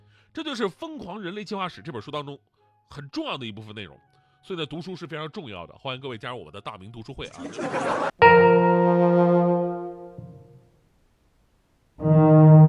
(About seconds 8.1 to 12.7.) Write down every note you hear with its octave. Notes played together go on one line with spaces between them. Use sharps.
F3 A#4 A#5
D#3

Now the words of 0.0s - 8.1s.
这就是《疯狂人类进化史》这本书当中很重要的一部分内容。所以呢，读书是非常重要的。欢迎各位加入我们的大明读书会啊！